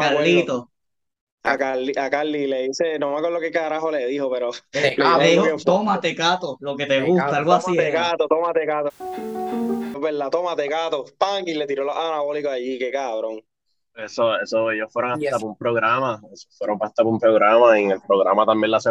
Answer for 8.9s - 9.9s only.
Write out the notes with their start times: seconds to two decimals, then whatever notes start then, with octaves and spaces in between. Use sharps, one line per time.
9.00 F#4
9.17 A3
9.35 F#4
9.52 A#3
9.69 G4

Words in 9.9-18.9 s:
es verdad, tómate gato, pan, y le tiró los anabólicos allí, qué cabrón. Eso, eso, ellos fueron hasta eso. un programa, eso fueron hasta para un programa, y en el programa también le hace